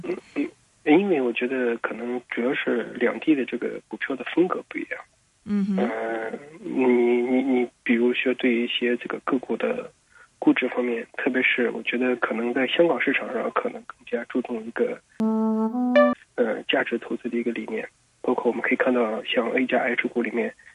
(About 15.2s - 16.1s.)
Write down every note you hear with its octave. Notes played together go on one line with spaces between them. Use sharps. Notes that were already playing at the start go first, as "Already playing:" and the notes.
Already playing: A3
B3
D5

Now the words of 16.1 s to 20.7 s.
呃价值投资的一个理念。包括我们可以看到，像 A 加 H 股里面